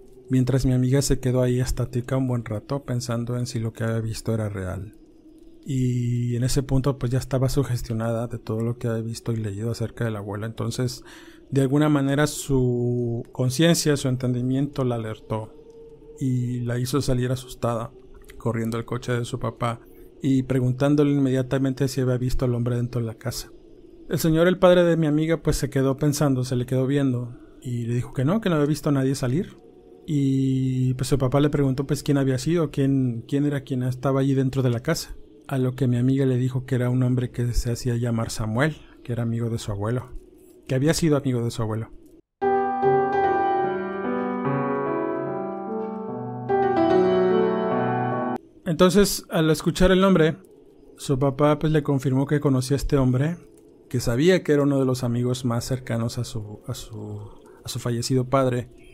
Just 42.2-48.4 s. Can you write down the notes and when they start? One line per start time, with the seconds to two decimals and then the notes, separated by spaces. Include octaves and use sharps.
42.42 B3 G4
42.82 C#3 G4
43.13 G4
43.23 E4 F#4
43.64 G3
44.04 B3
44.45 C#3
44.86 E4
45.27 G3
45.67 A3
46.08 B2
46.49 B2 G4
46.62 F#4
46.77 E4
46.90 F#3 F#4
47.30 A3
47.71 B2
48.12 B2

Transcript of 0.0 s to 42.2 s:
mientras mi amiga se quedó ahí estática un buen rato pensando en si lo que había visto era real. Y en ese punto pues ya estaba sugestionada de todo lo que había visto y leído acerca de la abuela, entonces de alguna manera su conciencia, su entendimiento la alertó y la hizo salir asustada, corriendo al coche de su papá y preguntándole inmediatamente si había visto al hombre dentro de la casa. El señor, el padre de mi amiga, pues se quedó pensando, se le quedó viendo y le dijo que no, que no había visto a nadie salir. Y pues su papá le preguntó pues quién había sido, quién, quién era quien estaba allí dentro de la casa. A lo que mi amiga le dijo que era un hombre que se hacía llamar Samuel, que era amigo de su abuelo que había sido amigo de su abuelo.